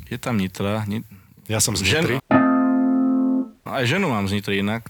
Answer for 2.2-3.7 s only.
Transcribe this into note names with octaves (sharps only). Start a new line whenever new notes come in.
A3 C4 F4 D#5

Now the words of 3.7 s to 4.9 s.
aj ženu mám z Nitry inak.